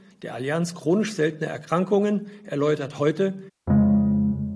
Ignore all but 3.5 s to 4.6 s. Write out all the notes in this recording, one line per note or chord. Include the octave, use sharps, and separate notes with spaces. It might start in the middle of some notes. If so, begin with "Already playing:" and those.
F2 C#3 G#3